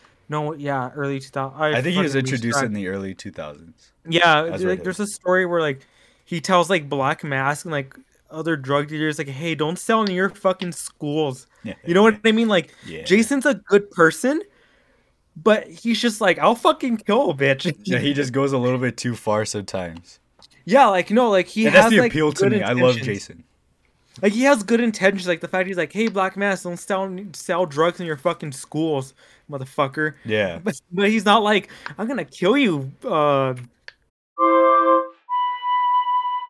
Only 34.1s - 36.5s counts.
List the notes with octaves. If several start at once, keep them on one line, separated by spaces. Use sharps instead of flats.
E4 C5 C6 D6
B5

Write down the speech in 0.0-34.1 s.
No, yeah, early 2000s. I think he was introduced in the early 2000s. Yeah, like there's a story where like he tells like Black Mask and like other drug dealers like, "Hey, don't sell in your fucking schools." Yeah. You know what I mean? Like Yeah. Jason's a good person, but he's just like, "I'll fucking kill a bitch." Yeah, he just goes a little bit too far sometimes. yeah, like no, like he And has that's the like, appeal to me. I love. Jason. Like he has good intentions. Like the fact he's like, "Hey, Black Mask, don't sell sell drugs in your fucking schools, motherfucker." Yeah. But but he's not like, "I'm gonna kill you." Uh,